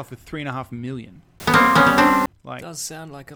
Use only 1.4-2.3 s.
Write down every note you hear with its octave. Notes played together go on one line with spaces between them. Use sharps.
B3
G3 A#3 C4
B3 C#4
G3
C4 D4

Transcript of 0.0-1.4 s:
off with three and a half million?